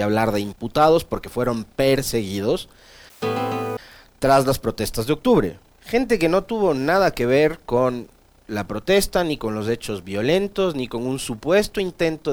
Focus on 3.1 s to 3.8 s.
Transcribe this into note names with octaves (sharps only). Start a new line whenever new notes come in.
A2 G3 B3
C4
B3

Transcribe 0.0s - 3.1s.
a hablar de imputados porque fueron perseguidos